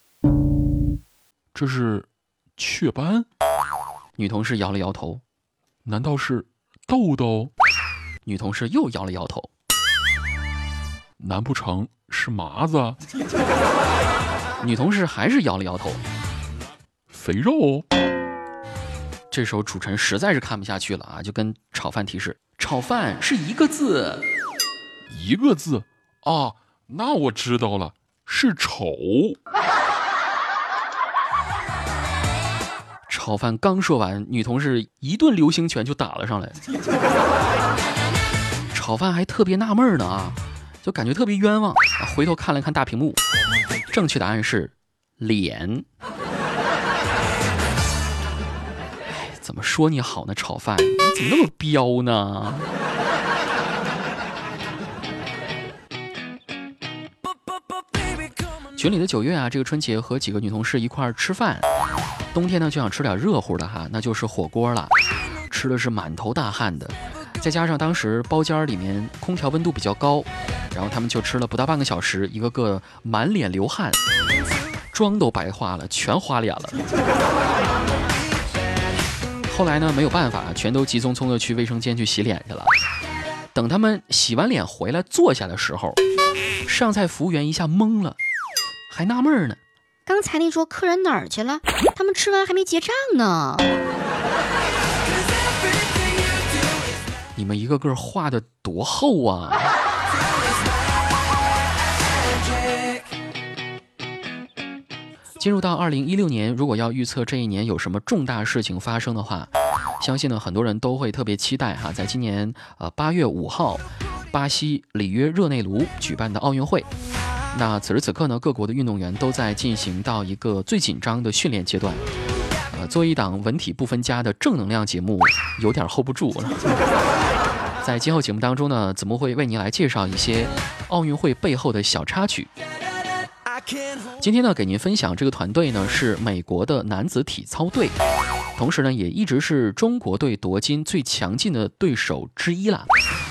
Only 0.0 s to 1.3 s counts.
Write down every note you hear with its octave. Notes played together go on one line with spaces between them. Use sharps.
E1 A1 C#3 D4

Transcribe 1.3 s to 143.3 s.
这是雀斑。女同事摇了摇头，难道是痘痘？女同事又摇了摇头，难不成是麻子？女同事还是摇了摇头，肥肉。这时候主持人实在是看不下去了啊，就跟炒饭提示。炒饭是一个字，一个字啊，那我知道了，是丑。炒饭刚说完，女同事一顿流星拳就打了上来。炒饭还特别纳闷呢啊，就感觉特别冤枉，回头看了看大屏幕，正确答案是脸。怎么说你好呢？炒饭，你怎么那么彪呢？群里的九月啊，这个春节和几个女同事一块儿吃饭，冬天呢就想吃点热乎的哈，那就是火锅了。吃的是满头大汗的，再加上当时包间里面空调温度比较高，然后他们就吃了不到半个小时，一个个满脸流汗，妆都白花了，全花脸了。后来呢，没有办法，全都急匆匆的去卫生间去洗脸去了。等他们洗完脸回来坐下的时候，上菜服务员一下懵了，还纳闷呢：刚才那桌客人哪儿去了？他们吃完还没结账呢。你们一个个画的多厚啊！进入到二零一六年，如果要预测这一年有什么重大事情发生的话，相信呢很多人都会特别期待哈，在今年呃八月五号，巴西里约热内卢举办的奥运会。那此时此刻呢，各国的运动员都在进行到一个最紧张的训练阶段。呃，作为一档文体不分家的正能量节目，有点 hold 不住了。在今后节目当中呢，子木会为您来介绍一些奥运会背后的小插曲。今天呢，给您分享这个团队呢是美国的男子体操队，同时呢也一直是中国队夺金最强劲的对手之一啦。